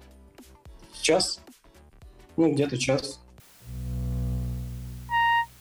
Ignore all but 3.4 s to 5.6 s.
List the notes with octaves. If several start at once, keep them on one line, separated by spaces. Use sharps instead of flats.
B1
A#5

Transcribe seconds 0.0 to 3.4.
Час. Ну, где-то час.